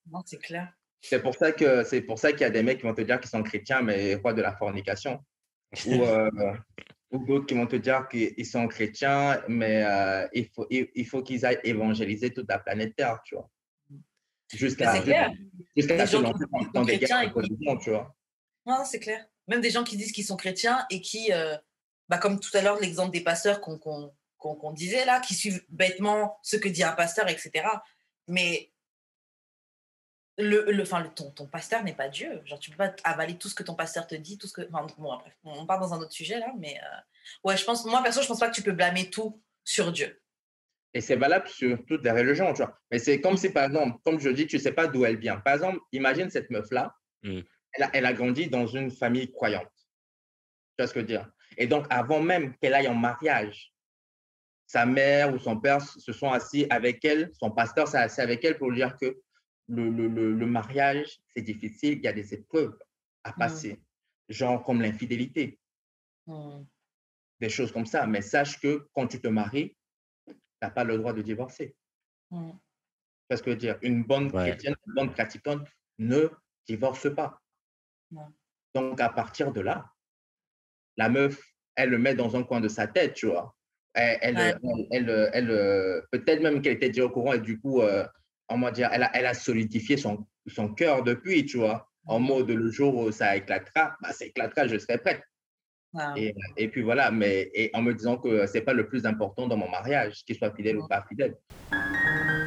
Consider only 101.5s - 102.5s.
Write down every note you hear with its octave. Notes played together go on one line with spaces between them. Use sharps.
G2 G#6
G2 A#6
D#3 G#6
D#3 A#6
G6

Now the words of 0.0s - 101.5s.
Non, c'est clair. C'est pour ça que c'est pour ça qu'il y a des mecs qui vont te dire qu'ils sont chrétiens, mais roi de la fornication? Ou, euh, ou d'autres qui vont te dire qu'ils sont chrétiens, mais euh, il faut, il, il faut qu'ils aillent évangéliser toute la planète Terre, tu vois. Jusqu'à c'est clair. jusqu'à gens qui dans, sont dans des guerres et qui- tu vois. Non, c'est clair. Même des gens qui disent qu'ils sont chrétiens et qui, euh, bah, comme tout à l'heure, l'exemple des pasteurs qu'on qu'on qu'on qu'on disait là, qui suivent bêtement ce que dit un pasteur, etc. Mais le, le, enfin, le, ton, ton pasteur n'est pas Dieu. Genre, tu peux pas avaler tout ce que ton pasteur te dit, tout ce que. Enfin, bon, après, on part dans un autre sujet là, mais euh, ouais, je pense, moi perso, je pense pas que tu peux blâmer tout sur Dieu. Et c'est valable sur toutes les religions, tu vois. Mais c'est comme si, par exemple, comme je dis, tu sais pas d'où elle vient. Par exemple, imagine cette meuf-là, Mm. elle, a, elle a grandi dans une famille croyante. Tu vois ce que je veux dire? Et donc, avant même qu'elle aille en mariage, sa mère ou son père se sont assis avec elle, son pasteur s'est assis avec elle pour lui dire que le, le, le, le mariage, c'est difficile, il y a des épreuves à passer, genre comme l'infidélité, Hmm. des choses comme ça. Mais sache que quand tu te maries, tu n'as pas le droit de divorcer. Hmm. Tu vois ce que je veux dire? Une bonne Ouais. chrétienne, une bonne pratiquante ne divorce pas. Donc, à partir de là, la meuf, elle le met dans un coin de sa tête, tu vois. Elle, elle, Ouais. elle, elle, elle, euh, peut-être même qu'elle était déjà au courant et du coup, euh, on va dire, elle a, elle a solidifié son, son cœur depuis, tu vois. En mode, le jour où ça éclatera, bah, ça éclatera, je serai prête. Et, et puis voilà, mais et en me disant que c'est pas le plus important dans mon mariage, qu'il soit fidèle ou pas fidèle.